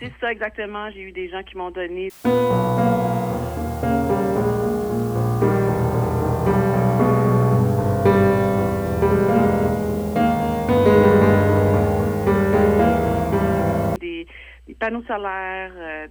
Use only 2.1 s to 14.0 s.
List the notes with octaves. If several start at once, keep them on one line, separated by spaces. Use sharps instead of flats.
A#2 B3
B1
B1 A#3
A#2
D#2
D#2
C#3 A#3
D#2 G3
A#1 G#3
A#2
A#2
A#1
D#3 G3
E1
E1
D#3
B1 G3
B1
B2 G#3
B1
G2
G#1
G#1 G3
G2
E2
E1
G3
E1 G#3
A#3
E2 G#3
D#2
D#2
D#3 A#3
D#2
G1 B3
G#3
D#3
G3
G2 G#3
D#3
D#2
D#2
D#2 G3
D#2 G#3
E3 A#3
G#1
G#1 G3
E3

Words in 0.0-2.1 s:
c'est ça exactement. J'ai eu des gens qui m'ont donné